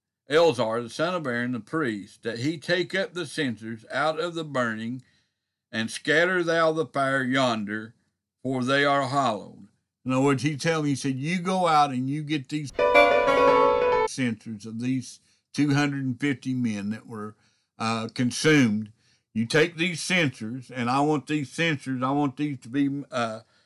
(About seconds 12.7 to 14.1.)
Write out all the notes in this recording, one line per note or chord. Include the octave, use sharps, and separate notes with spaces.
B4 D5
D4 C#5 F5
B4 D5
C#4 C#5
B4
A4 C#5
B4
A4